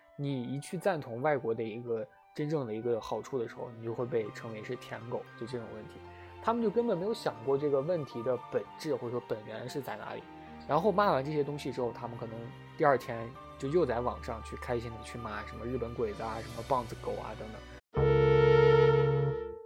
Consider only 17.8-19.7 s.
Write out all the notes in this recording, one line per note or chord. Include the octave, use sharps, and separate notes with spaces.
C#2 C#3 A4 A#4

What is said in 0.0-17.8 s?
你一去赞同外国的一个真正的一个好处的时候，你就会被称为是舔狗，就这种问题，他们就根本没有想过这个问题的本质或者说本源是在哪里。然后骂完这些东西之后，他们可能第二天就又在网上去开心的去骂什么日本鬼子啊、什么棒子狗啊等等，